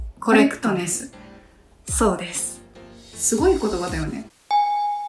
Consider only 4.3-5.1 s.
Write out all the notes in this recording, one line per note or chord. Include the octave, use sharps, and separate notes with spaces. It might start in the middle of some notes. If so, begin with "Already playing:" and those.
G#5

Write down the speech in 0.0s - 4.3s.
ココレクトネス。ス。そうです。すごい言葉だよね。